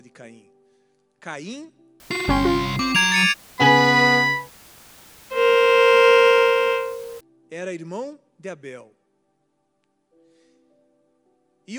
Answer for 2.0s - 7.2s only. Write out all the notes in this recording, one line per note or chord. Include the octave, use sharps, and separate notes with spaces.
F4 F#4 C7
G1 C2 C#4 G5 C6
F4
C4 D6
F#3 A#5 G#6 D7 F7
A6 C#7 D#7
C#3 B3 B4 G#5 B5 F#7
A#4 C5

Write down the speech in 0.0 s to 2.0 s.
de Caim. Caim